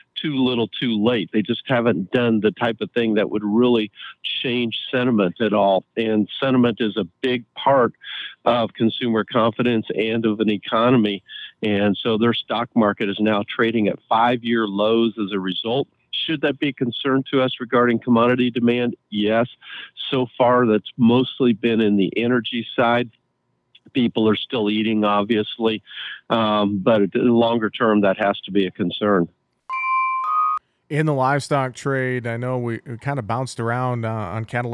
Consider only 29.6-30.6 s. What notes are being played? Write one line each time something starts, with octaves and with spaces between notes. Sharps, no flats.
C6 D7
C#6 D#6